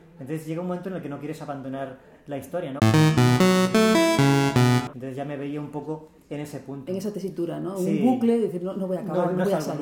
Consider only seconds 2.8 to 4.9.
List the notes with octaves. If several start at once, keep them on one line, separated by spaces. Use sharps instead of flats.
A2
D#3
B2
F#3
A3
E4
C#3
B2